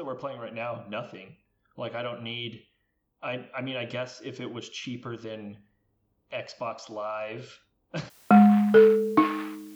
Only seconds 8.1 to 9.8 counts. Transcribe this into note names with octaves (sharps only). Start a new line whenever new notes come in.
G#3
A4
D#4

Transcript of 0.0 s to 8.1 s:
that we're playing right now, nothing. Like I don't need. I I mean, I guess if it was cheaper than Xbox Live,